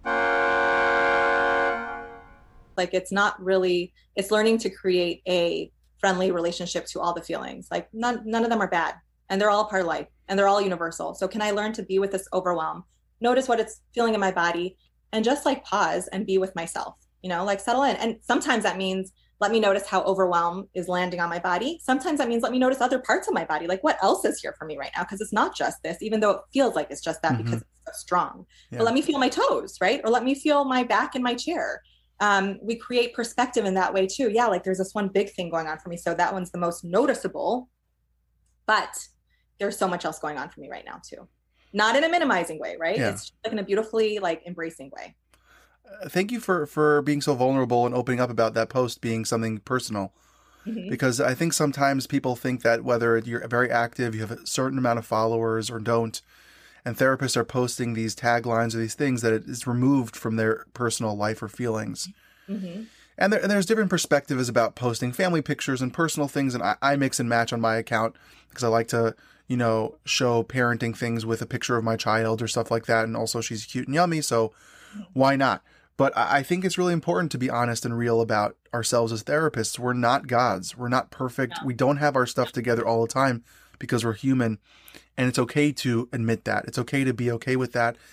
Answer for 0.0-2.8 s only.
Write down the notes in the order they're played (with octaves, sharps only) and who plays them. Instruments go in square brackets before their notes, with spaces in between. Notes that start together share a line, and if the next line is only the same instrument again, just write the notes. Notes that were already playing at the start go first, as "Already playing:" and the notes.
[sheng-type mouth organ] A#3 C#4 F4 F#5 G5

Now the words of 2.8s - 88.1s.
Like it's not really, it's learning to create a friendly relationship to all the feelings. Like none, none of them are bad and they're all part of life and they're all universal. So can I learn to be with this overwhelm, notice what it's feeling in my body and just like pause and be with myself, you know, like settle in. And sometimes that means let me notice how overwhelm is landing on my body. Sometimes that means let me notice other parts of my body, like what else is here for me right now? Because it's not just this, even though it feels like it's just that mm-hmm. because it's so strong. Yeah. But let me feel my toes, right? Or let me feel my back in my chair. Um, we create perspective in that way too. Yeah, like there's this one big thing going on for me. So that one's the most noticeable. But there's so much else going on for me right now too. Not in a minimizing way, right? Yeah. It's like in a beautifully like embracing way thank you for for being so vulnerable and opening up about that post being something personal. Mm-hmm. Because I think sometimes people think that whether you're very active, you have a certain amount of followers or don't, and therapists are posting these taglines or these things that it is removed from their personal life or feelings. Mm-hmm. And, there, and, there's different perspectives about posting family pictures and personal things, and I, I mix and match on my account because I like to, you know, show parenting things with a picture of my child or stuff like that. And also, she's cute and yummy, so why not? But I think it's really important to be honest and real about ourselves as therapists. We're not gods. We're not perfect. We don't have our stuff together all the time because we're human. And it's okay to admit that. It's okay to be okay with that.